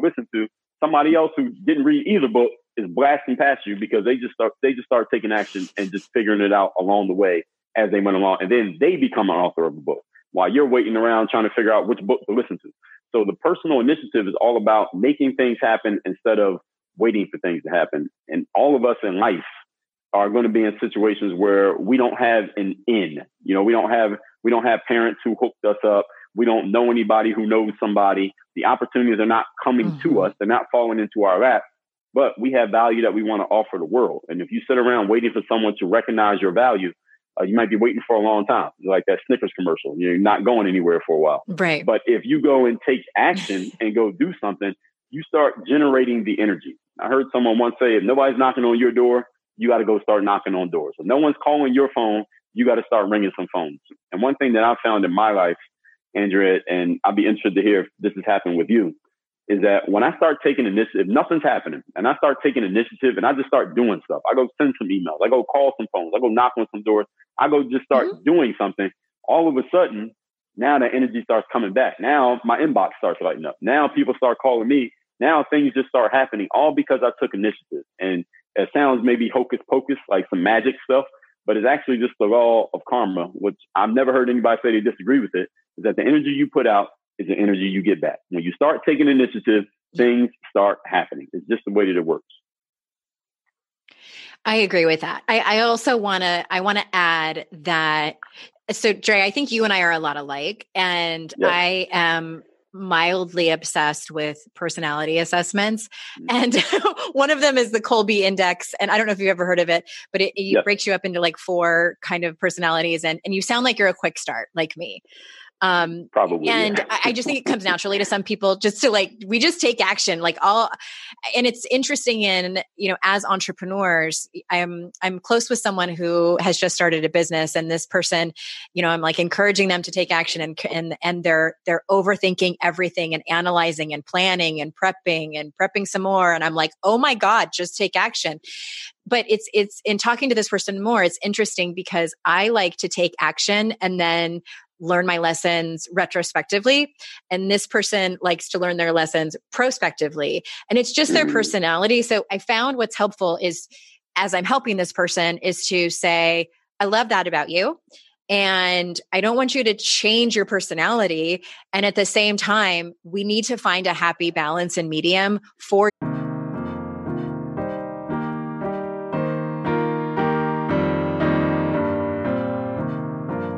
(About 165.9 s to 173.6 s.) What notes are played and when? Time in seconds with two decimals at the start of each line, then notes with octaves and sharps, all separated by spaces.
166.02 C3 D#3 A#3
166.53 F2 D#3 A#3
167.05 C3 D#3 A#3 F4
167.57 G3 D#4 G4 C5
168.09 D#3 A#3 G4 A#4
168.61 G3 D#4 G4
169.13 D#3 A#3 D#4 C5
169.65 D#3 A#3 F4 A#4
170.17 D#3 A#3 G4 A#4
170.69 F2 D#3 G3
171.20 F2 D#3 G3 A#3 D#4
171.73 G2 G3 A#3
172.24 A#2 G3 C4 F4
172.76 C3 D#3 A#3
173.28 G2 F3 A#3 F4 A#4